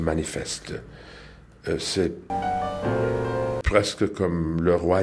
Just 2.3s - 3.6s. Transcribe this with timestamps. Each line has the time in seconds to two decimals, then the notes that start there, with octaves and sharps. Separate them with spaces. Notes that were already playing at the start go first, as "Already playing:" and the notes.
Already playing: F#2 G3 A#3 G5
2.42 F#5
2.62 D5
2.82 C2 A#2 F#3 A3 C5
3.03 A#4
3.24 C5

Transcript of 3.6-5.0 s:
presque comme le roi